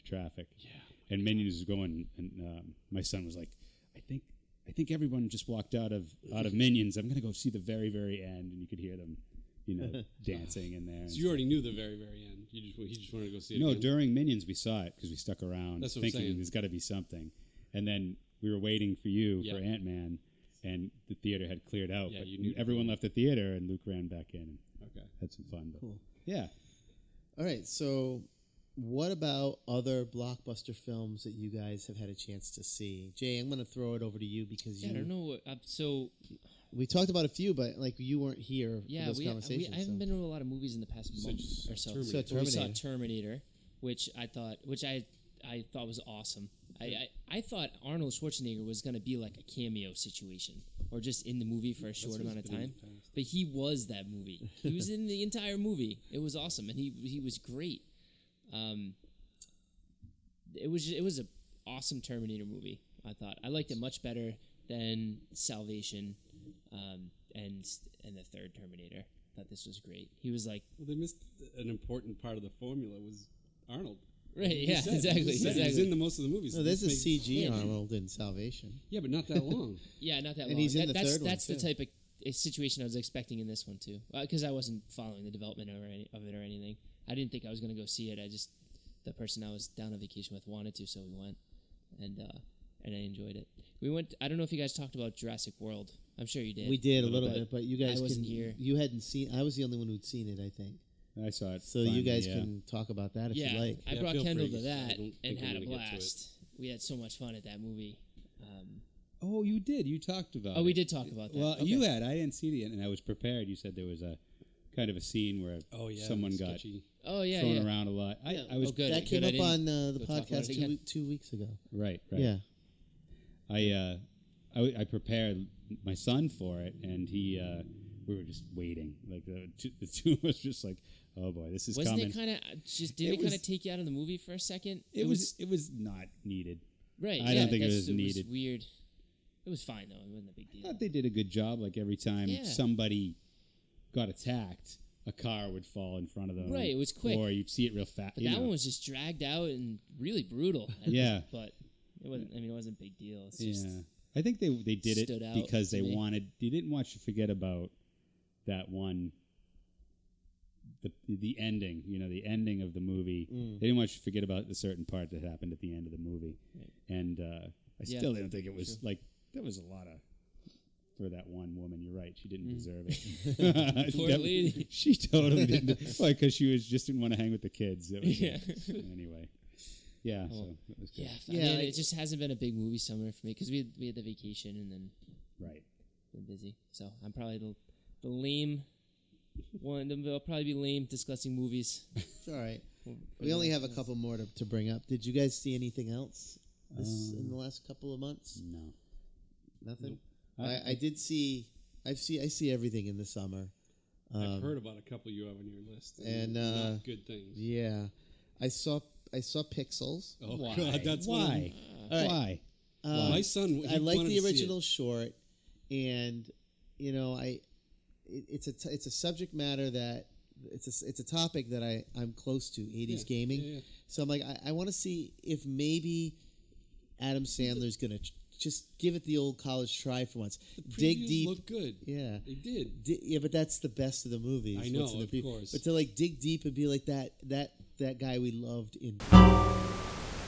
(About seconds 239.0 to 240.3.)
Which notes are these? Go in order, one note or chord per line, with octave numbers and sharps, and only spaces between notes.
B1 G#2 F#3 G4 B5 D6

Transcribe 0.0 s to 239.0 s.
of traffic. Yeah. And Minions was going, and um, my son was like, "I think, I think everyone just walked out of out of Minions. I'm gonna go see the very, very end." And you could hear them, you know, dancing in there. So you already knew the very, very end. You just he just wanted to go see it. no, again. during Minions we saw it because we stuck around That's what I'm thinking saying. there's got to be something, and then we were waiting for you Yeah. for Ant Man, and the theater had cleared out. Yeah, but you knew everyone go. left the theater, and Luke ran back in and Okay. had some fun. But Cool. yeah, All right, so what about other blockbuster films that you guys have had a chance to see? Jay, I'm going to throw it over to you because Yeah, you I don't know. What, uh, so we talked about a few, but like you weren't here yeah, for those we, we conversations. I haven't so- been to a lot of movies in the past month just or so. Terminator. So We saw Terminator. Terminator, which I thought, which I I thought was awesome. I, I, I thought Arnold Schwarzenegger was going to be like a cameo situation or just in the movie for a short amount of he's been in time. But he was that movie. He was in the entire movie. It was awesome, and he he was great. Um, it was it was a awesome Terminator movie. I thought I liked it much better than Salvation, um, and and the third Terminator. I thought this was great. He was like Well, they missed an important part of the formula was Arnold. right, He yeah, said- exactly, he exactly. He's in the most of the movies. No, there's a This makes- CG Yeah. Arnold in Salvation. Yeah, but not that long. Yeah, not that And long. he's in That- the that's third one, that's the too. type of uh, situation I was expecting in this one too, because I wasn't following the development or any, of it or anything. I didn't think I was going to go see it. I just the person I was down on vacation with wanted to, so we went, and uh, and I enjoyed it. We went. I don't know if you guys talked about Jurassic World. I'm sure you did. We did a little But bit, but you guys I wasn't can, here. You hadn't seen. I was the only one who'd seen it. I think. I saw it. So you guys yeah. can talk about that if yeah, you like. I Yeah, brought Kendall free. to that and had a gonna get to it. blast. We had so much fun at that movie. Um, Oh, you did. You talked about. oh, we it. did talk about that. Well, Okay. you had. I didn't see it, and I was prepared. You said there was a kind of a scene where Oh yeah, someone got sketchy. Oh yeah, thrown yeah. around a lot. I, Yeah. I was Oh, good. that came I up on uh, the go talk about podcast two, again. two weeks ago. right. Right. Yeah. I uh, I, I prepared my son for it, and he uh, we were just waiting. Like the two, the two of us, just like, oh boy, this is Wasn't coming. it kind of just? Did It it, kind of take you out of the movie for a second? it was it was not needed. right. I yeah, don't think it was needed. weird. It was fine though. It wasn't a big I deal. thought they did a good job. Like every time Yeah. somebody got attacked, a car would fall in front of them. Right, it was quick. Or you'd see it real fast. But that one was just dragged out and really brutal. Yeah. but it wasn't. I mean, it wasn't a big deal. It's Yeah, just I think they they did stood it out because to they me. wanted. They didn't want you to forget about that one. The the ending, you know, the ending of the movie. Mm. They didn't want you to forget about the certain part that happened at the end of the movie, Right. and uh, I Yeah. still didn't think it was like there was a lot of. For that one woman, you're right. She didn't deserve it. Mm. Poor That- lady. She totally didn't. Like, because she was just didn't want to hang with the kids. That was Yeah. it. Anyway, yeah. So it was good. yeah. Yeah, I mean, it just hasn't been a big movie summer for me because we had, we had the vacation and then Right. been busy. So I'm probably the the lame one. I'll probably be lame discussing movies. It's all right. We only have a couple more to, to bring up. Did you guys see anything else this in the last couple of months? No. Nothing. I- I, I did see. I've see. I see everything in the summer. I've heard about a couple you have on your list, and, uh, not good things. Yeah, I saw. I saw Pixels. Oh Why? God, that's one why. them. All right. Why? Um, My son, I like the original short, and you know, I it, it's a t- it's a subject matter that it's a it's a topic that I I'm close to 80s Yeah, gaming. yeah, yeah. So I'm like I, I want to see if maybe Adam Sandler's gonna ch- just give it the old college try for once. Dig Previews deep. Look good. yeah. They did. Di- yeah, but that's the best of the movies. I know, the of pre- course. But to like dig deep and be like that that that guy we loved in